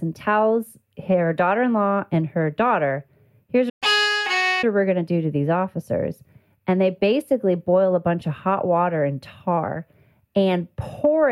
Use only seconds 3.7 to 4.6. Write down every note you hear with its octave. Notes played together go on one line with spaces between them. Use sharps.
G#4
F#4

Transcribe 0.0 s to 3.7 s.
and tells her daughter in law and her daughter, here's